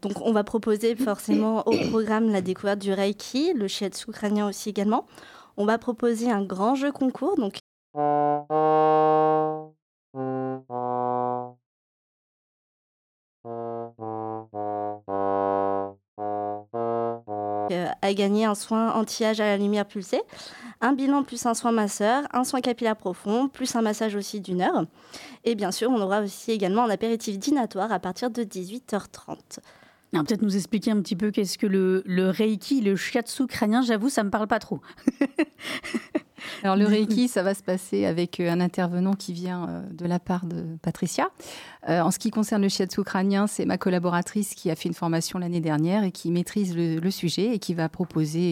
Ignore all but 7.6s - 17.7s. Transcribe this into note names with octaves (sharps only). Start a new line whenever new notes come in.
D3
D#3
C3
B2
A#2
A2
G#2
G2
G#2
A#2
G#2